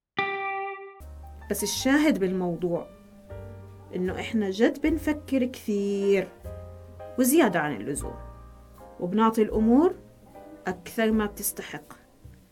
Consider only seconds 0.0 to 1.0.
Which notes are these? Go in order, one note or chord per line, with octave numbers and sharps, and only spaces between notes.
G4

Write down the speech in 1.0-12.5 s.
بس الشاهد بالموضوع إنه إحنا جد بنفكر كثير وزيادة عن اللزوم. وبنعطي الأمور أكثر ما بتستحق.